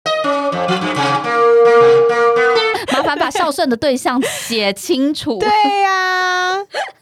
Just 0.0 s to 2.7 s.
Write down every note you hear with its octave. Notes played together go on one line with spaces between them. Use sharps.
D#5
C#4
F2
F3
G2
C3
A#3
A#3
C3
A#3
B3
A4